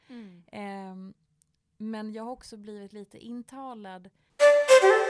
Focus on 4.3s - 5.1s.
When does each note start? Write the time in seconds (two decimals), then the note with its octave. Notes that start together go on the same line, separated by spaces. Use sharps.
4.40 D5
4.69 C5
4.82 G4
4.90 A4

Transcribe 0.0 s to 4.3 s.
Mm. Ehm, men jag har också blivit lite intalad